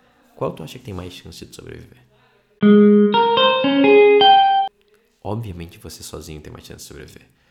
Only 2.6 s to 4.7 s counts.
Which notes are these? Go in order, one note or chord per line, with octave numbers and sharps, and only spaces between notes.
G#3
A#4
C5
C#4
G#4
G5